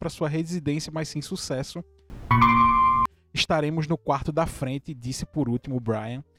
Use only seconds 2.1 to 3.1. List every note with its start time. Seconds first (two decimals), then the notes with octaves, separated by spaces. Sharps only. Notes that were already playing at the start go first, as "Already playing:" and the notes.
2.31 A#2 B5 C#6
2.41 C6 D6